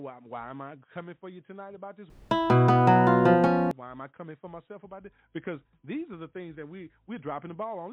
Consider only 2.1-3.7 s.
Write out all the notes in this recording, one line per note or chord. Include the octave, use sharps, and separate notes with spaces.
E4
B2
B3
F#3
F4
F3
C#4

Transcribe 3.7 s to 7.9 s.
Why am I coming for myself about this? Because these are the things that we, we're dropping the ball on.